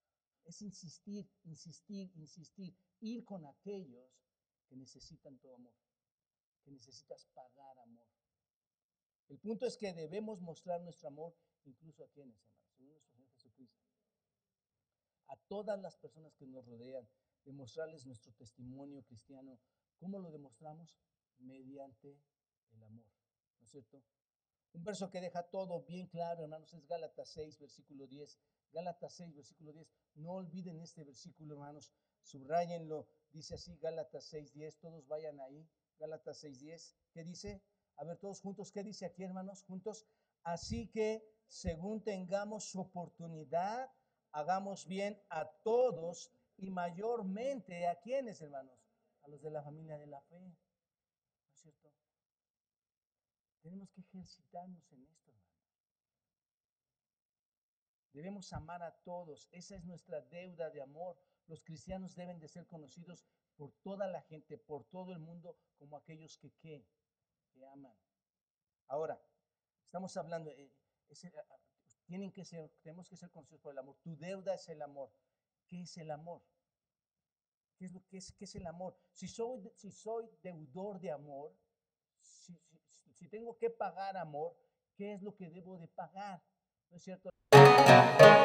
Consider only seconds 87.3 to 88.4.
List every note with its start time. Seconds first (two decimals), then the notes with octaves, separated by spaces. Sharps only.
87.53 C#3 F#3 A#3 C#4
87.65 B3
87.78 C#4
87.86 B2 F#3 A#3
88.19 D#3 G#3 C#4